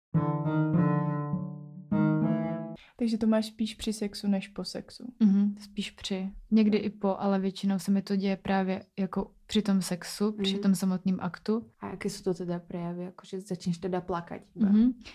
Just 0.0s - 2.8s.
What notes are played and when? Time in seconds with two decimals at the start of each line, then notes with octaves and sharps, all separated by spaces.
0.14 D3 E3
0.44 D#3
0.73 D3 F3
1.33 F#3
1.92 D#3 G#3
2.21 E3 A3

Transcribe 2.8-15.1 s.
Takže to máš spíš při sexu než po sexu. Mm-hmm. Spíš při. Někdy i po, ale většinou se mi to děje právě jako při tom sexu, mm-hmm. při tom samotném aktu. A jaké jsou to teda projevy? Jako, že začneš teda plakat? Mm-hmm.